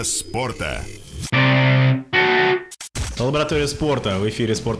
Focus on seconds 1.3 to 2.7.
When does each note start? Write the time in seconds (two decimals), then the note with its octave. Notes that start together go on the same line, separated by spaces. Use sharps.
1.33 C3 D5
2.13 F#4 A4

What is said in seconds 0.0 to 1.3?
спорта.